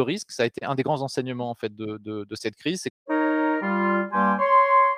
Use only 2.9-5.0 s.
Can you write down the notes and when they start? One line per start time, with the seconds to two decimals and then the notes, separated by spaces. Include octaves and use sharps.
3.09 D#4 A#4 C#5
3.62 G3 F4
4.12 G2 G3 A#3 G4 G#5 C6
4.39 C#5 C6